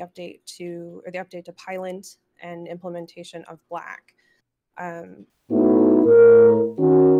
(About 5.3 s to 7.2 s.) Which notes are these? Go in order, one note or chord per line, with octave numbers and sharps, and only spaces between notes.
A2 A3 B3 D#4 E4 F#4
A2 A#4
D#3 C#4 F#4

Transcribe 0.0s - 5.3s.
update to or the update to Pylint and implementation of Black. Um,